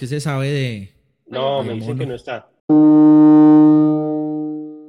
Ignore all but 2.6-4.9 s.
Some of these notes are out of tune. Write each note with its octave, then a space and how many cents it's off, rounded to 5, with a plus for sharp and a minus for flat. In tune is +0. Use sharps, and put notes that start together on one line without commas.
D#3 -35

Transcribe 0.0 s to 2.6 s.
¿Qué se sabe de...? No, me dicen que no está.